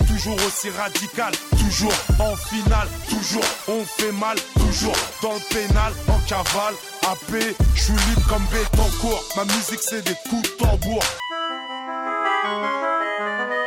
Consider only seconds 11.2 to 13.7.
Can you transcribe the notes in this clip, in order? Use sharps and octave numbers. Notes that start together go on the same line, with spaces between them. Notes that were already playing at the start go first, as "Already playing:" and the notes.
Already playing: B5
E4
C4
C4
E4
G#4
G4 B5
G#3 C#6
C#4 C6
E4
G#4 D#5
G#3
D5
B3
D#5